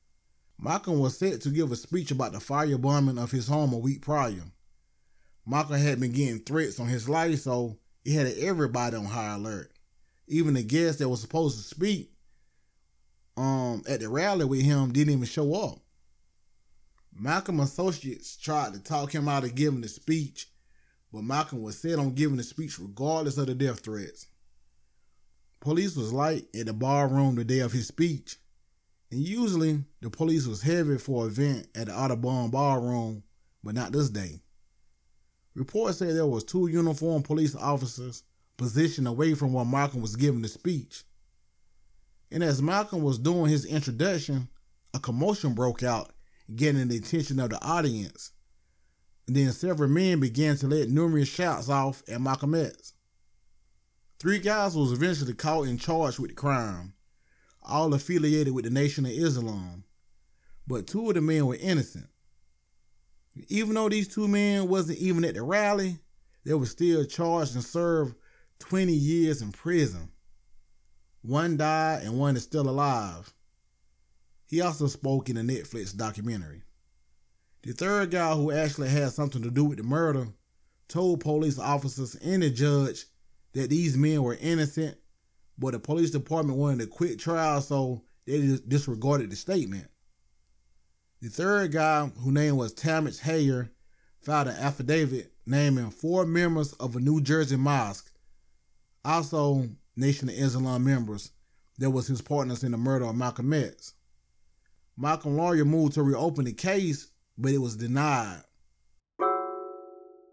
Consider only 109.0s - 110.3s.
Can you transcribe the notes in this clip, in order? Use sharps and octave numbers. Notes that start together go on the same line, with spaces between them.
F4 F#4 G#4 C#5 F#5 E6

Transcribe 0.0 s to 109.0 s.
Malcolm was set to give a speech about the firebombing of his home a week prior. Malcolm had been getting threats on his life, so he had everybody on high alert. Even the guest that was supposed to speak um, at the rally with him didn't even show up. Malcolm associates tried to talk him out of giving the speech, but Malcolm was set on giving the speech regardless of the death threats. Police was light at the ballroom the day of his speech, and usually the police was heavy for an event at the Audubon Ballroom, but not this day. Reports say there was two uniformed police officers positioned away from where Malcolm was giving the speech. And as Malcolm was doing his introduction, a commotion broke out, getting the attention of the audience. And then several men began to let numerous shots off at Malcolm X. Three guys was eventually caught and charged with the crime all affiliated with the Nation of Islam. But two of the men were innocent. Even though these two men wasn't even at the rally, they were still charged and served 20 years in prison. One died and one is still alive. He also spoke in a Netflix documentary. The third guy who actually had something to do with the murder told police officers and the judge that these men were innocent but the police department wanted a quick trial, so they disregarded the statement. The third guy, whose name was Talmadge Hayer, filed an affidavit naming four members of a New Jersey mosque, also Nation of Islam members, that was his partners in the murder of Malcolm X. Malcolm lawyer moved to reopen the case, but it was denied.